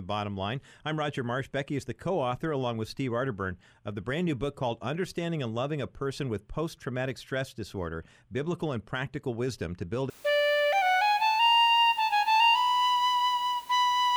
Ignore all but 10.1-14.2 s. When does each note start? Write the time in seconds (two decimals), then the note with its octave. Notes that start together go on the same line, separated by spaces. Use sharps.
10.25 D5
10.72 G5
10.82 F#5
11.01 G#5
11.20 A5
11.39 A#5
11.97 A5
12.11 G#5
12.26 A5
12.40 A#5
12.55 B5
13.69 B5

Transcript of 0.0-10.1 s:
bottom line. I'm Roger Marsh. Becky is the co author, along with Steve Arterburn, of the brand new book called Understanding and Loving a Person with Post Traumatic Stress Disorder Biblical and Practical Wisdom to Build